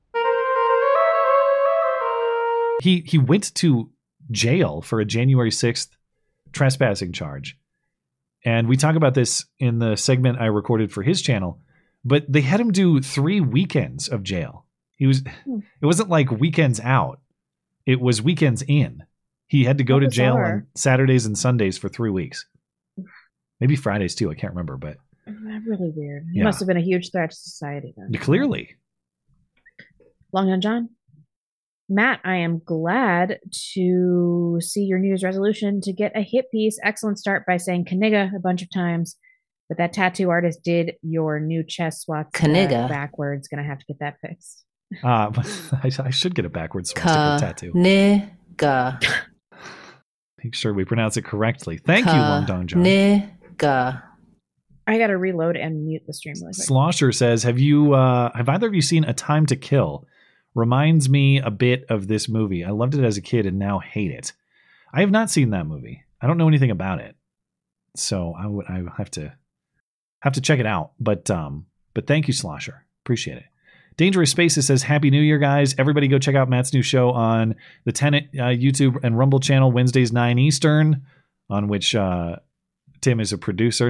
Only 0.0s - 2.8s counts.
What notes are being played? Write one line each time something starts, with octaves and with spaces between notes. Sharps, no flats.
A#4
C5
A#4
C5
C#5
E5
C#5
C5
C#5
E5
C5
C5
A#4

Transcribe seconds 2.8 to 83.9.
He he went to jail for a January sixth trespassing charge, and we talk about this in the segment I recorded for his channel. But they had him do three weekends of jail. He was. Hmm. It wasn't like weekends out. It was weekends in. He had to go How to jail on. Saturdays and Sundays for three weeks. Maybe Fridays too. I can't remember, but Really weird. He Yeah. must have been a huge threat to society then. clearly. Long John John. Matt, I am glad to see your New Year's resolution to get a hit piece. Excellent start by saying Knigga a bunch of times. But that tattoo artist did your new chest swats uh, Knigga. backwards. Gonna have to get that fixed. Uh, I, I should get a backwards swastika tattoo. Nigga. Make sure we pronounce it correctly. Thank you, Long Dong John. Nigga. I gotta reload and mute the stream really. Slosher says, "Have you? Uh, have either of you seen A Time to Kill? Reminds me a bit of this movie. I loved it as a kid and now hate it. I have not seen that movie. I don't know anything about it, so I would I have to have to check it out. But um, but thank you, Slosher. Appreciate it. Dangerous Spaces says, Happy New Year, guys. Everybody go check out Matt's new show on the Tenet uh, YouTube and Rumble channel, Wednesdays, 9 Eastern, on which uh, Tim is a producer.